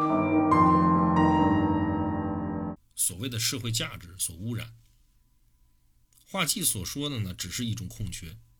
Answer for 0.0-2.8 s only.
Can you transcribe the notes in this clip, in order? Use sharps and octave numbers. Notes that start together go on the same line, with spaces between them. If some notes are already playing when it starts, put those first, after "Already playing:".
Already playing: D#3 D6
G1
D#3
F2 C6
F1
F1
D#3 A#5
G2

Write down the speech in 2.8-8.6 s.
所谓的社会价值所污染。画技所说的呢，只是一种空缺，